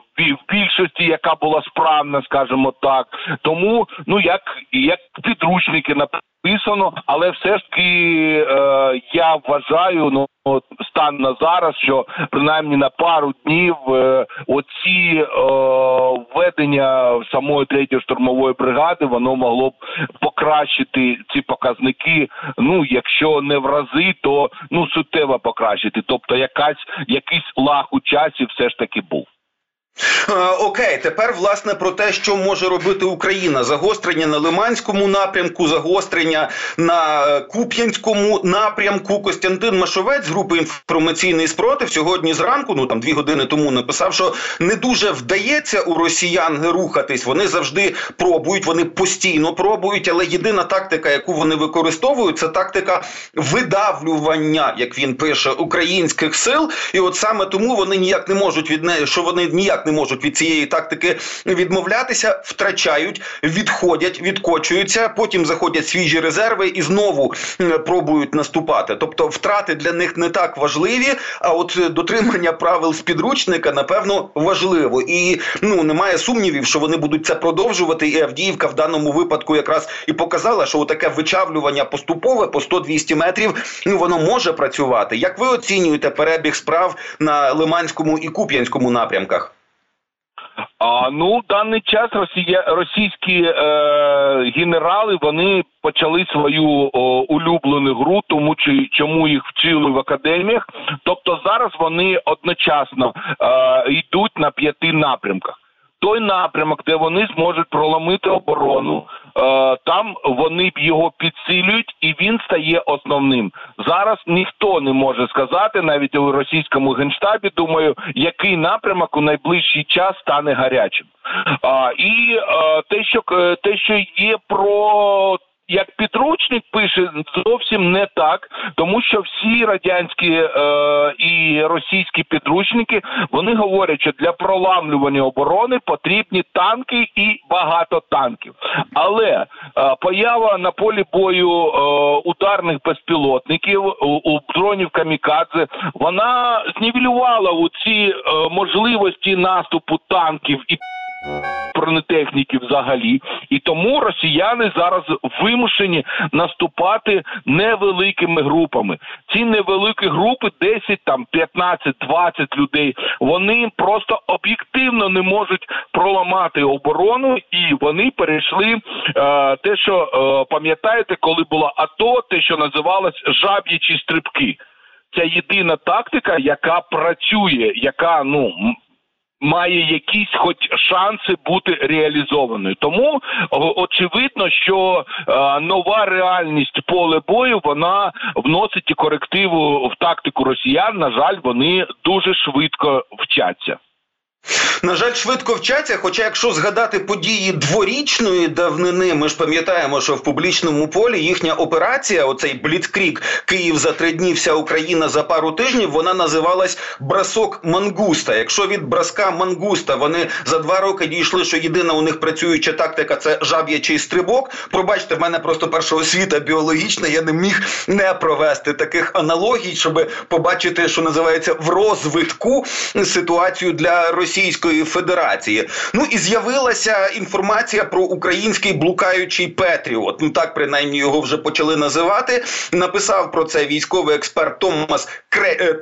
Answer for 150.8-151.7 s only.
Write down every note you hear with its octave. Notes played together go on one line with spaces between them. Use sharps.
F#5
D2 F#5
C#5 G5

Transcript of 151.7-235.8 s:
бронетехніки взагалі, і тому росіяни зараз вимушені на наступати невеликими групами. Ці невеликі групи, 10, там 15, 20 людей, вони просто об'єктивно не можуть проламати оборону, і вони перейшли е, те, що е, пам'ятаєте, коли було АТО, те, що називалось жаб'ячі стрибки. Це єдина тактика, яка працює, яка ну має якісь, хоч шанси бути реалізованою. Тому очевидно, що е, нова реальність поле бою вона вносить і корективу в тактику росіян. На жаль, вони дуже швидко вчаться. На жаль, швидко вчаться. Хоча, якщо згадати події дворічної давнини, ми ж пам'ятаємо, що в публічному полі їхня операція, оцей Бліцкрік Київ за три дні, вся Україна за пару тижнів, вона називалась Брасок Мангуста. Якщо від браска Мангуста вони за два роки дійшли, що єдина у них працююча тактика це жаб'ячий стрибок. Пробачте, в мене просто перша освіта біологічна. Я не міг не провести таких аналогій, щоб побачити, що називається в розвитку ситуацію для Російської. Російської Федерації. Ну і з'явилася інформація про український блукаючий Петріот. Ну так принаймні його вже почали називати. Написав про це військовий експерт Томас Кре...